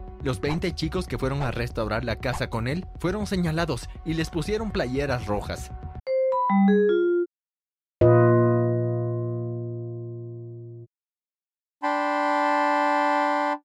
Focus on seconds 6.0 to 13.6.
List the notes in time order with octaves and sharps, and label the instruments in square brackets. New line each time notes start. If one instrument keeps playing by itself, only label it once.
[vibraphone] C5
B5
G3
G#4
F4
[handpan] A#2 F4 B4 D#5
[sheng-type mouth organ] D4 G5 A5 B5 C6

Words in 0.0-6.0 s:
Los 20 chicos que fueron a restaurar la casa con él fueron señalados y les pusieron playeras rojas.